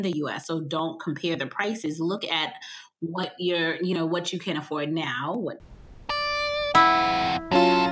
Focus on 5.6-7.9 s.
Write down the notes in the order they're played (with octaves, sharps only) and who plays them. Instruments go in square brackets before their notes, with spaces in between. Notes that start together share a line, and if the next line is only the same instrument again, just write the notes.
[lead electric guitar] D5
[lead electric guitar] F2 F#5 [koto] E4
[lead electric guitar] F#2 A4 [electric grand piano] F#3 C#4 F4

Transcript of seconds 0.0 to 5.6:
the US. So don't compare the prices. Look at what you're, you know, what you can afford now, what,